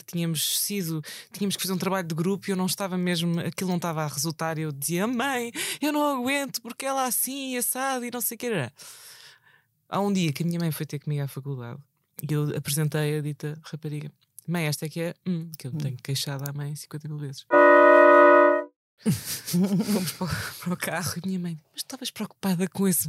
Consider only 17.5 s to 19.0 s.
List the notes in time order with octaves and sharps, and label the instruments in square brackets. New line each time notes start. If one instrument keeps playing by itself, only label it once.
[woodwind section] D4 F4 B4 D#5